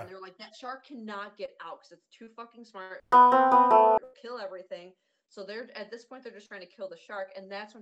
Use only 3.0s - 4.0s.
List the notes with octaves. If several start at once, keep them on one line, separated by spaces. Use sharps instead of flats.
B3
C4
B3
A3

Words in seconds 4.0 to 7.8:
It'll kill everything. So they're at this point they're just trying to kill the shark, and that's when